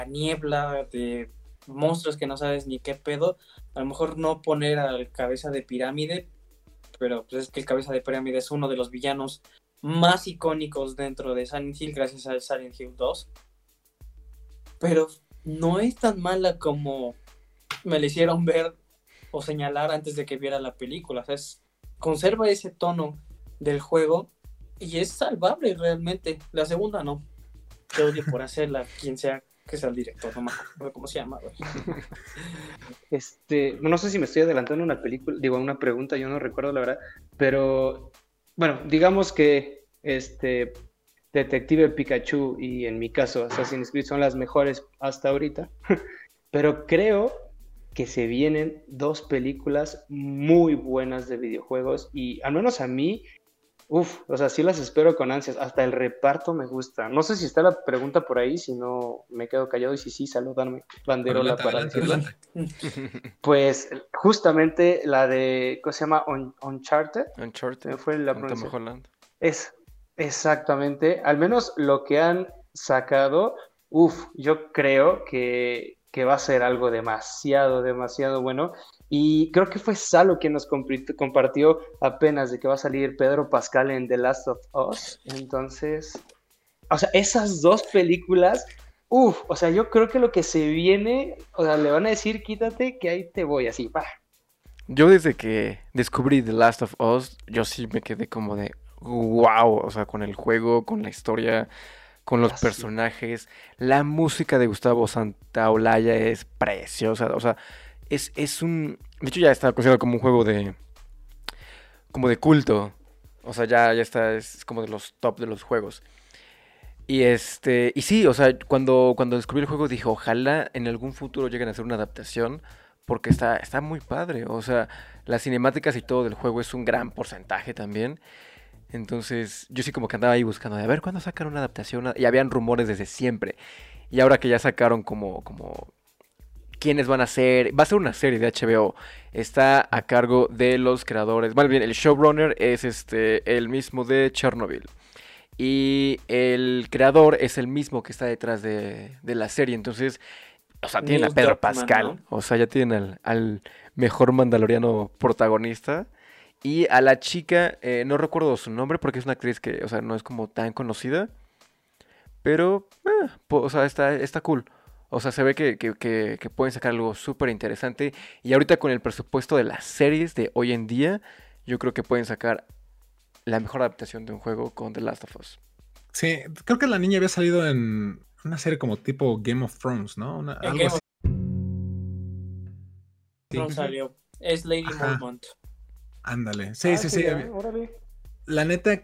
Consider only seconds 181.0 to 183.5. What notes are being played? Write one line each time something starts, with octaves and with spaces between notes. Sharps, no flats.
F#2 C3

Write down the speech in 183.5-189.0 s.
Thrones salió. Es Lady Mormont. Ándale. Sí, ah, sí, sí. La neta